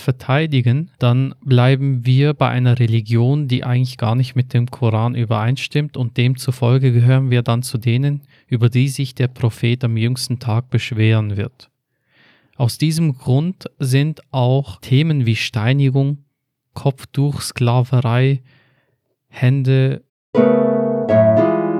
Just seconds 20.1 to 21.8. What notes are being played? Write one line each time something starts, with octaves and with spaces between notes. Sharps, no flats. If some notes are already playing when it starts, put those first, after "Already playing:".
C#3 A3 B3 A#4 B4
F#2 A2 C#5 E5
E3 G3 G#3 E4 F4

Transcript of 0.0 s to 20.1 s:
verteidigen, dann bleiben wir bei einer Religion, die eigentlich gar nicht mit dem Koran übereinstimmt und demzufolge gehören wir dann zu denen, über die sich der Prophet am jüngsten Tag beschweren wird. Aus diesem Grund sind auch Themen wie Steinigung, Kopftuch, Sklaverei, Hände